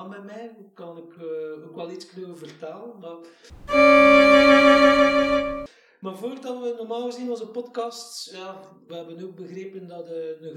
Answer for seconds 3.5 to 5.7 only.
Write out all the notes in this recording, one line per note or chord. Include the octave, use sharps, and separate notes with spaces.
C#4 D5